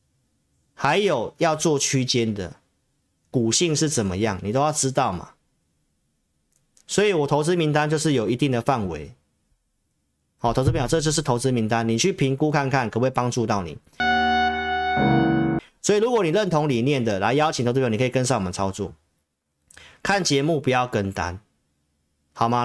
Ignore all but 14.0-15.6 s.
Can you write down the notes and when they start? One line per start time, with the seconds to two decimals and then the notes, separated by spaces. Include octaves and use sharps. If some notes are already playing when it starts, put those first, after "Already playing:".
Already playing: D#2 F#5
14.50 F#5
14.97 C#2 C#3 E3 A#3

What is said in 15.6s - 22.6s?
所以如果你认同理念的，来邀请投资表，你可以跟上我们操作。看节目不要跟单，好吗？